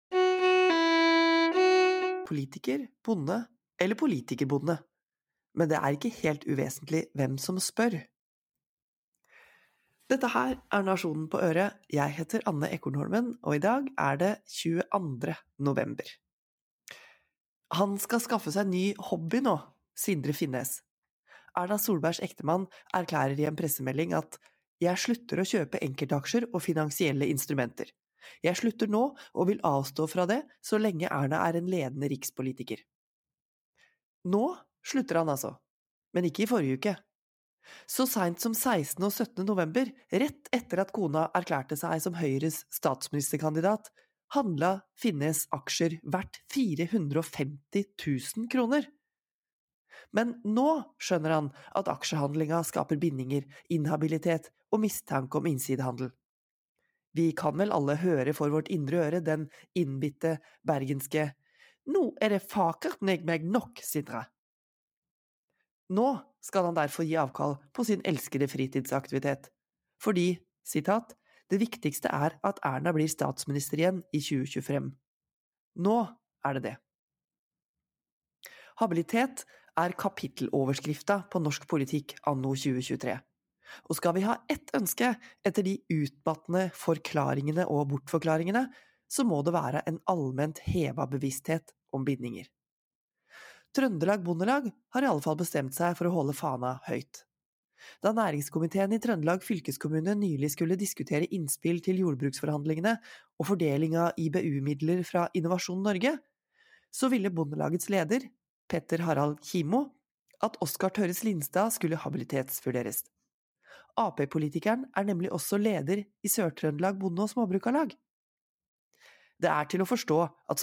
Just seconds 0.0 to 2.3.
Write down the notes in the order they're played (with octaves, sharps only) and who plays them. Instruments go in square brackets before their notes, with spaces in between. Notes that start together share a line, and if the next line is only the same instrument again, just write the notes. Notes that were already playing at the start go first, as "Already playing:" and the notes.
[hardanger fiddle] F#4
F#4
E4
F#4